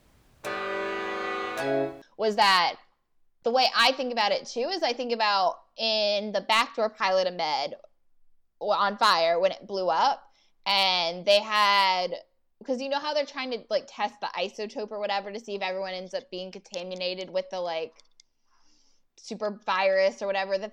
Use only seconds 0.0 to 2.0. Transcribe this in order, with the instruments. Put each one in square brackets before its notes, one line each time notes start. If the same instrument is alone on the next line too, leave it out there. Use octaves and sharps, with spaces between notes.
[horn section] A2 B3 [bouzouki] G3
[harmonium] C#3 [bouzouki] E4 F#4 G#5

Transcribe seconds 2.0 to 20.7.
was that the way I think about it too is I think about in the backdoor pilot of Med on fire when it blew up and they had because you know how they're trying to like test the isotope or whatever to see if everyone ends up being contaminated with the like super virus or whatever that